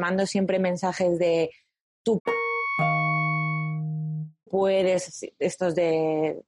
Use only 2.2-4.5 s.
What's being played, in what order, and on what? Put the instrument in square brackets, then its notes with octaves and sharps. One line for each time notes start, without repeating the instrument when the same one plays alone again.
[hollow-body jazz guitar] A#4 A#5 [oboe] C#6
[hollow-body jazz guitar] D#3 F5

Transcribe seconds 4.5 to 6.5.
puedes, estos de,